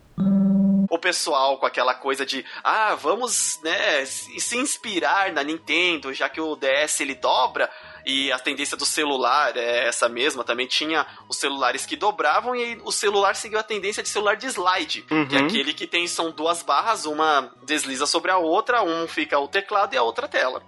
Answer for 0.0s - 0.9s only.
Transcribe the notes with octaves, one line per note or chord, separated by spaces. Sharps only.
F3 G3